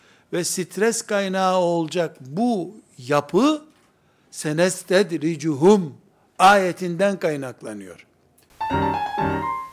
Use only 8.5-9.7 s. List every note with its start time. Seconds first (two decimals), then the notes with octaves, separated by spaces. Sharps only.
8.61 A5
8.70 F#2 D#3 G3 A#5
8.82 A5
8.94 G#5
9.06 G#5
9.18 F#2 D#3 G3 A5
9.30 A#5
9.42 C6